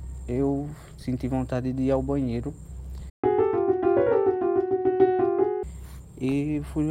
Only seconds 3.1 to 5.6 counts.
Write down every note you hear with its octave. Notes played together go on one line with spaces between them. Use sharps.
F#4 G#4
G4 A4
F4 G4
F#4
F4 G4
B4 C#5
A#4
G4 A4
F#4
F4 G4
F#4
F#4
F#4
F#4
F4 G4
F#4 G#4